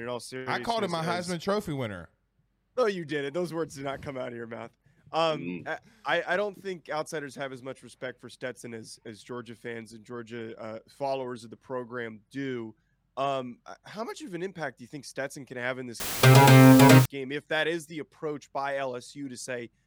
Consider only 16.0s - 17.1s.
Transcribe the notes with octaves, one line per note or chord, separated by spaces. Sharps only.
C3
C#3
C3
C#3
C3 D#3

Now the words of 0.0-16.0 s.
In all I called him my as- Heisman Trophy winner. No, you did it. Those words did not come out of your mouth. Um, Mhm. I, I don't think outsiders have as much respect for Stetson as as Georgia fans and Georgia uh, followers of the program do. Um, uh, how much of an impact do you think Stetson can have in this